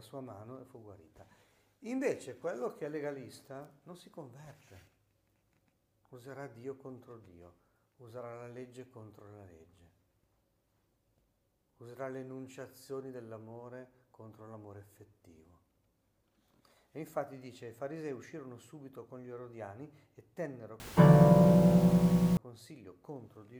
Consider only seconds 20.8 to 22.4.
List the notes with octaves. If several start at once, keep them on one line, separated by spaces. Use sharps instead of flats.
B1 D3 E3 F3 D5